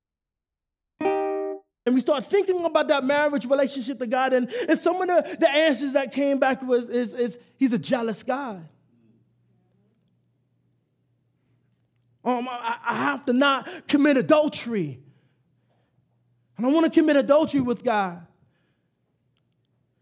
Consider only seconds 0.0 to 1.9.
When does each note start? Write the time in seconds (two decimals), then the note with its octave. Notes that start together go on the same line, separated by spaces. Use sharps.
1.01 D#4 G4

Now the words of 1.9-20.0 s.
And we start thinking about that marriage relationship to God. And, and some of the, the answers that came back was, is, is he's a jealous God. Um, I, I have to not commit adultery. I don't want to commit adultery with God.